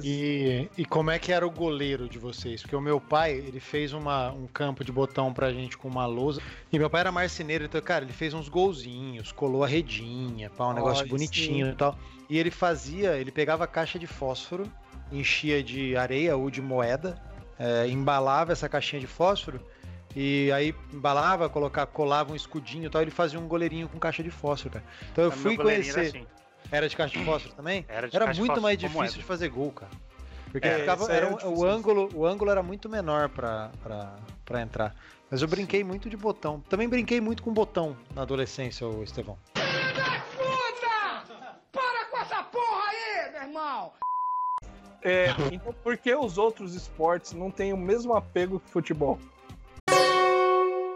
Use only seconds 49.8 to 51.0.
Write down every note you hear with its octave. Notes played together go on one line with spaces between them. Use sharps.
F#4 C5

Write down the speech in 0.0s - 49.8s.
E, e como é que era o goleiro de vocês? Porque o meu pai, ele fez uma, um campo de botão pra gente com uma lousa. E meu pai era marceneiro, então, cara, ele fez uns golzinhos, colou a redinha, pá, um negócio Olha, bonitinho sim. e tal. E ele fazia, ele pegava a caixa de fósforo, enchia de areia ou de moeda, é, embalava essa caixinha de fósforo. E aí embalava, colocava, colava um escudinho e tal, ele fazia um goleirinho com caixa de fósforo, cara. Então eu Meu fui goleirinho era conhecer. assim. Era de caixa de fósforo também? Era de Era caixa de muito fósforo mais difícil moeda. de fazer gol, cara. Porque É, ficava, era era o, ângulo, o ângulo era muito menor pra entrar. Mas eu brinquei muito de botão. Também brinquei muito com botão na adolescência, o Estevão. Puta! Para com essa porra aí, meu irmão! É, então por que os outros esportes não têm o mesmo apego que o futebol?